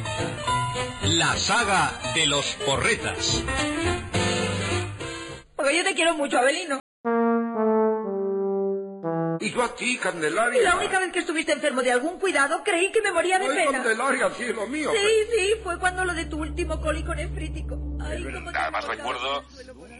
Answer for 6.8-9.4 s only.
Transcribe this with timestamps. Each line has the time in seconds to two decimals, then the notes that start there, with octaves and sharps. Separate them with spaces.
7.05 A#3
7.55 A3
8.04 G3
9.03 E3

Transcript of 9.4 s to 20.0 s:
Y yo a ti, Y Candelaria. la única vez que estuviste enfermo de algún cuidado, creí que me moría de Ay, pena. Candelaria, cielo mío. Sí, sí, fue cuando lo de tu último cólico nefrítico. Ay, cómo te Además recuerdo-.